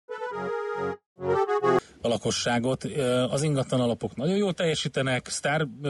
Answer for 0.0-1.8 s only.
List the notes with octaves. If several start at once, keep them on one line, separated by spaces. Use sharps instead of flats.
A4 B4
B4
F#2 C#3 F#3 G#4 A#4
F#2 C#3 F#3
F#2 C#3 F#3
A#4
G4 A4
F#4 G#4
C3 F3 F#4 G#4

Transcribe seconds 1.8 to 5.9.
a lakosságot. Az ingatlan alapok nagyon jól teljesítenek, sztár